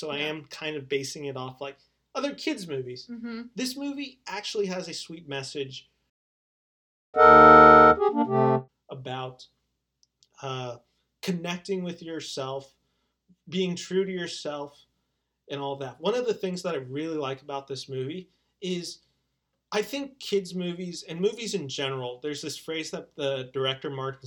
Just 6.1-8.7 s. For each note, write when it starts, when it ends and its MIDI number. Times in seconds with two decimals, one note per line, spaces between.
7.17 7.91 39
7.17 7.91 69
7.17 7.91 70
7.17 7.91 75
7.17 7.91 78
7.98 8.08 67
7.98 8.08 68
8.13 8.22 58
8.13 8.22 62
8.27 8.55 48
8.27 8.55 57
8.27 8.55 67